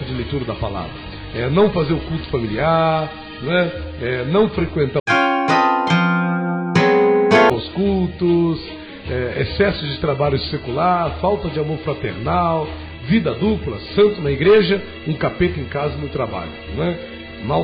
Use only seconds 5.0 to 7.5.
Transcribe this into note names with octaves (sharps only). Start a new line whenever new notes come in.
C#4 F4 F5 G5 G#5
C4 F4 B4 D#5 A5
F3 C6
F#3 G#3 B3 C4
A3 B3 F4 C#5 F5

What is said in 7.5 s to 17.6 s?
os cultos, é, excesso de trabalho secular, falta de amor fraternal, vida dupla, santo na igreja, um capeta em casa no trabalho. Né? Mal